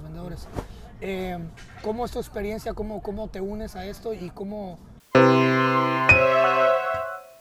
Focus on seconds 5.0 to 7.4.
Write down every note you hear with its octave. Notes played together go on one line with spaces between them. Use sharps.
C3 E4 B4 C5 C6
C5 C#5 E5 D#7
F#5 E6 F#6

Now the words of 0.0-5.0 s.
vendedores. Eh, ¿Cómo es tu experiencia? ¿Cómo, cómo te unes a esto? ¿Y cómo